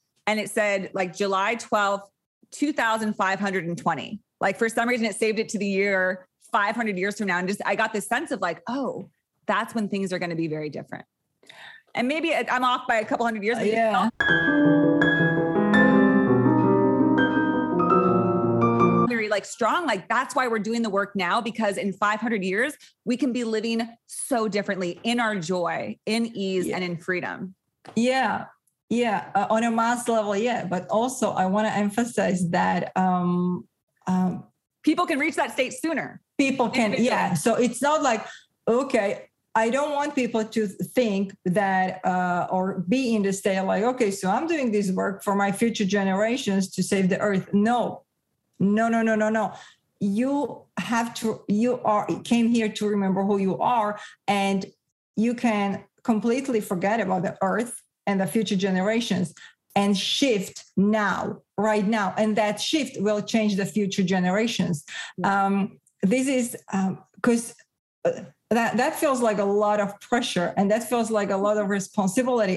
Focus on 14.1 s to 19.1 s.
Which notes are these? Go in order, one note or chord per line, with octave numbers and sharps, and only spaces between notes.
G#6
E3 G6
D4
E3
E3
E3 G#6
E3
E3
G#3
C4 A6
G3
G3
B2
D#4
G3
C4
D#4
B3 G6
D#4
B3
F3
D#6
F#3 E6
A#2
A#2
A#2
A#3 D6
F3 D6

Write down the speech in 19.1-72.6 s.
very like strong. Like that's why we're doing the work now because in 500 years we can be living so differently in our joy, in ease, yeah. and in freedom. Yeah, yeah, uh, on a mass level, yeah. But also, I want to emphasize that um, um, people can reach that state sooner. People can, yeah. So it's not like okay, I don't want people to think that uh, or be in the state like, okay, so I'm doing this work for my future generations to save the earth. No, no, no, no, no, no. You have to, you are came here to remember who you are, and you can completely forget about the earth and the future generations and shift now, right now. And that shift will change the future generations. Um, this is because. Um, uh, that that feels like a lot of pressure and that feels like a lot of responsibility.